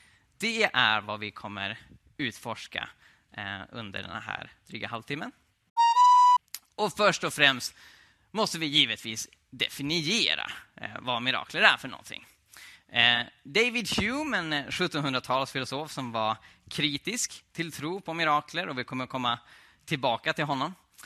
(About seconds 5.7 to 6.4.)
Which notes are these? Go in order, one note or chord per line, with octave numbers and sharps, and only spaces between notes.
A#5
B5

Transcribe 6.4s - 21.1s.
Och först och främst måste vi givetvis definiera eh, vad mirakler är för någonting. Eh, David Hume, en 1700-talsfilosof som var kritisk till tro på mirakler, och vi kommer komma tillbaka till honom.